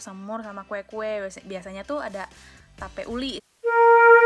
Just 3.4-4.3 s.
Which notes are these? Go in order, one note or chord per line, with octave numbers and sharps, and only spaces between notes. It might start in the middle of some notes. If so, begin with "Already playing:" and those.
A#4